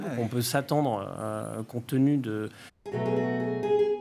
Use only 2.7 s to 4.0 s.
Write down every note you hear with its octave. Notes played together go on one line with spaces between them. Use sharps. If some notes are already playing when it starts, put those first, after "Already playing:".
G#4
B2 F#3 A3 F#4
G#4
F#4
G#4
G#4
G#4